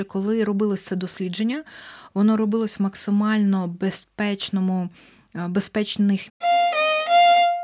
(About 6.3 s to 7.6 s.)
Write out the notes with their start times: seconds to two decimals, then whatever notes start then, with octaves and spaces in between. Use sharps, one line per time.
6.42 F5
6.75 D#5
7.09 F5